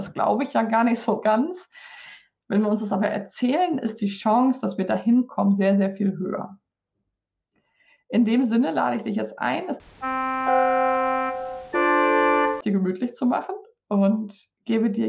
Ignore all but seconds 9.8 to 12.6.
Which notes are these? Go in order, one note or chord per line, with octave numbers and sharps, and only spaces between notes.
C4
C5 F#5 G5
D4 F4 A4 C5 D5